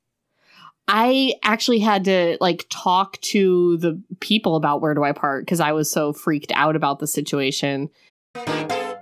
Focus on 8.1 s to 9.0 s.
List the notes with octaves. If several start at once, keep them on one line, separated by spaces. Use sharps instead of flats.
A#3
A2 D#3 G#3 D4
B3 G#4 A4 F5